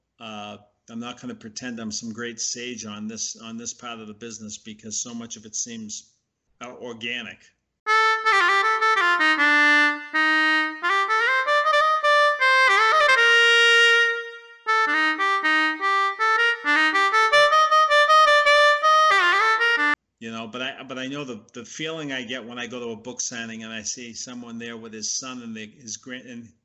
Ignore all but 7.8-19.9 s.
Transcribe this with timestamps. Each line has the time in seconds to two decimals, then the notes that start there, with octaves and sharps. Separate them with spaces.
7.88 A4
8.25 A4
8.32 G4
8.41 F4
8.49 G4
8.63 A4
8.81 A4
8.96 G4
9.01 F4
9.20 D#4
9.38 D4
10.15 D#4
10.83 F4
10.90 G4
11.09 A4
11.22 A#4
11.28 C5
11.47 D5
11.65 D#5
11.73 D5
11.81 D#5
12.04 D5
12.41 C5
12.69 G4
12.79 A4
12.93 D#5
13.00 D5
13.08 C5
13.17 A#4
14.68 A4
14.87 D4
14.94 D#4
15.19 G4
15.44 D#4
15.82 G4
16.20 A4
16.38 A#4
16.66 D4
16.76 D#4
16.94 G4
17.13 A4
17.32 D5
17.52 D#5
17.71 D#5
17.90 D5
18.08 D#5
18.27 D5
18.46 D5
18.83 D#5
19.11 G4
19.22 F4
19.33 G4
19.41 A4
19.60 A#4
19.78 D4